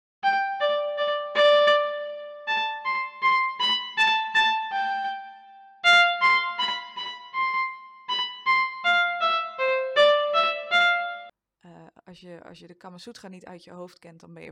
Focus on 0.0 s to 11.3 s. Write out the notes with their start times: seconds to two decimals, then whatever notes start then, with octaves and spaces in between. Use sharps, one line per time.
0.24 G5
0.60 D5
0.98 D5
1.35 D5
2.48 A5
2.85 C6
3.22 C6
3.60 B5
3.98 A5
4.35 A5
4.72 G5
5.84 F5
6.21 C6
6.59 B5
6.97 B5
7.34 C6
8.09 B5
8.46 C6
8.84 F5
9.21 E5
9.59 C5
9.96 D5
10.34 E5
10.71 F5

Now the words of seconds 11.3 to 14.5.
Uh, als, je, als je de Kamasutra niet uit je hoofd kent, dan ben je